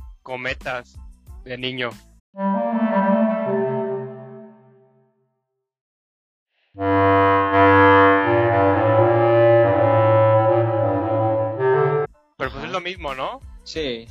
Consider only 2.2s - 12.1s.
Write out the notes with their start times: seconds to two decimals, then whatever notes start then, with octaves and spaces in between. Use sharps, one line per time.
2.36 G3
2.55 A#3
2.72 A3
2.91 G3
3.02 G3
3.10 A3
3.28 A3
3.46 C3
3.65 C3
6.77 G2
7.51 G2
8.24 A#2
8.50 G2
8.75 A2
8.99 A#2
9.64 G2
9.73 A2
10.35 A2
10.46 A#2
10.64 A2
10.82 G2
11.01 A2
11.20 A2
11.56 C3
11.74 D3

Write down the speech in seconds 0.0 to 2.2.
cometas de niño,